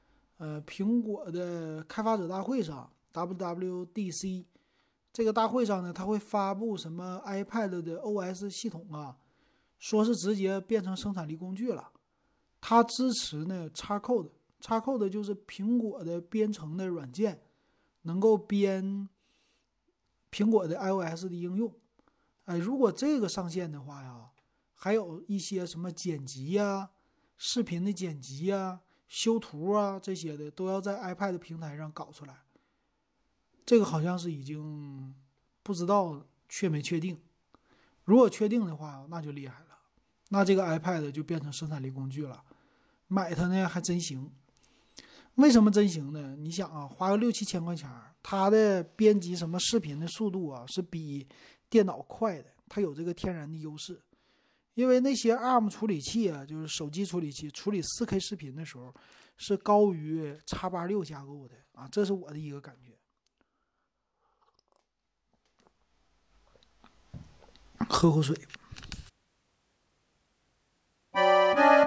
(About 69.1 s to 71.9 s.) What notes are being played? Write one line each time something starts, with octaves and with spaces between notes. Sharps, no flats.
F#3 D5 G5 B5
C#4 D4 D5 D#5 G#5